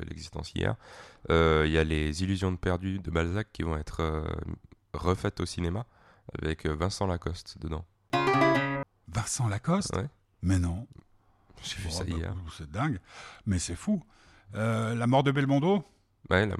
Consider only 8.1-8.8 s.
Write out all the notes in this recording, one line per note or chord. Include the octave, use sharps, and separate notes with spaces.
C#3 F4
G4
C#3
E4
C#3 C#4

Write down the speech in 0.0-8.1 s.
l'existence hier. Il y a les Illusions de perdu de Balzac qui vont être refaites au cinéma avec Vincent Lacoste dedans.